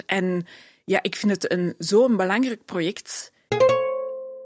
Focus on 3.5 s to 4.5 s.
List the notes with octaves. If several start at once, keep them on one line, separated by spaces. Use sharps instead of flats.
G#4
C5
C#5